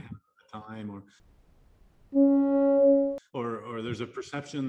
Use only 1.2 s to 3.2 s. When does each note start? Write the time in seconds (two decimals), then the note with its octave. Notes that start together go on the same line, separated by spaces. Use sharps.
2.15 C#4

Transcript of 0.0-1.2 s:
have the time or